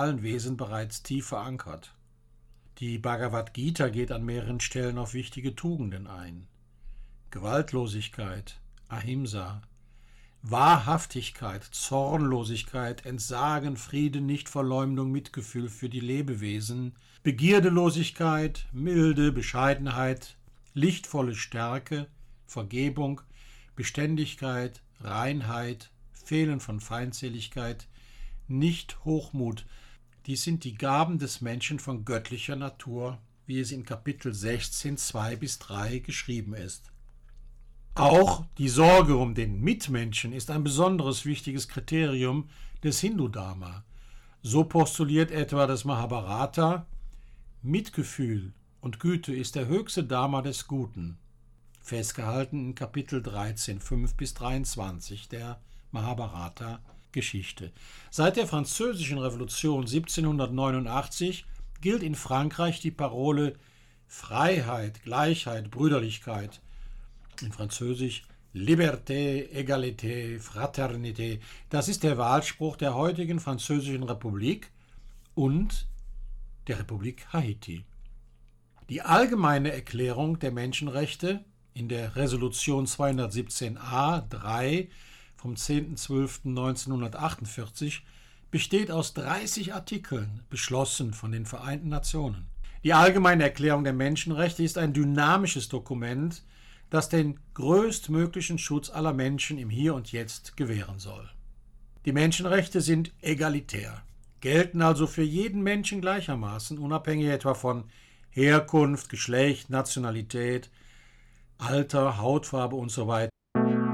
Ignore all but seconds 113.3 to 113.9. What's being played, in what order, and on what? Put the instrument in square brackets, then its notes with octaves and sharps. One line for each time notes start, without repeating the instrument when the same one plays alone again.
[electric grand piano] B2 A3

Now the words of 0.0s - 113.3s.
allen Wesen bereits tief verankert. Die Bhagavad Gita geht an mehreren Stellen auf wichtige Tugenden ein. Gewaltlosigkeit, Ahimsa, Wahrhaftigkeit, Zornlosigkeit, Entsagen, Frieden, Nichtverleumdung, Mitgefühl für die Lebewesen, Begierdelosigkeit, Milde, Bescheidenheit, lichtvolle Stärke, Vergebung, Beständigkeit, Reinheit, Fehlen von Feindseligkeit, nicht Hochmut, dies sind die Gaben des Menschen von göttlicher Natur, wie es in Kapitel 16, 2 bis 3 geschrieben ist. Auch die Sorge um den Mitmenschen ist ein besonderes wichtiges Kriterium des Hindu-Dharma. So postuliert etwa das Mahabharata, Mitgefühl und Güte ist der höchste Dharma des Guten, festgehalten in Kapitel 13, 5 bis 23 der Mahabharata Geschichte. Seit der Französischen Revolution 1789 gilt in Frankreich die Parole Freiheit, Gleichheit, Brüderlichkeit in Französisch Liberté, Égalité, Fraternité. Das ist der Wahlspruch der heutigen Französischen Republik und der Republik Haiti. Die allgemeine Erklärung der Menschenrechte in der Resolution 217a 3 vom 10.12.1948 besteht aus 30 Artikeln, beschlossen von den Vereinten Nationen. Die Allgemeine Erklärung der Menschenrechte ist ein dynamisches Dokument, das den größtmöglichen Schutz aller Menschen im Hier und Jetzt gewähren soll. Die Menschenrechte sind egalitär, gelten also für jeden Menschen gleichermaßen, unabhängig etwa von Herkunft, Geschlecht, Nationalität, Alter, Hautfarbe usw.